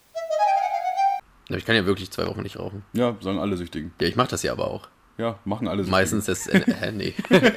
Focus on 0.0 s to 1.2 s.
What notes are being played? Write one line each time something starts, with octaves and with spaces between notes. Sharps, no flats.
E5
D#5
G#5
G5
F5
F#5
F5
F#5
G5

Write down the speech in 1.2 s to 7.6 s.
Ja, Ich kann ja wirklich zwei Wochen nicht rauchen. Ja, sagen alle Süchtigen. Ja, ich mache das ja aber auch. Ja, machen alle Süchtigen. Meistens das, äh, hä, nee.